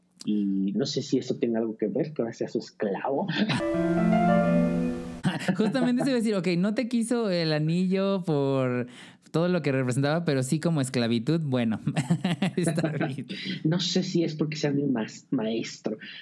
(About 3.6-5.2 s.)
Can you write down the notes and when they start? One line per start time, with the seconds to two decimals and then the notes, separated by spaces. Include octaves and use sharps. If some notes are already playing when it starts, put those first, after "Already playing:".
Already playing: E4 D5
3.74 F3
3.97 A3 E5
4.12 F5
4.20 F3
4.28 D5
4.43 B3 D5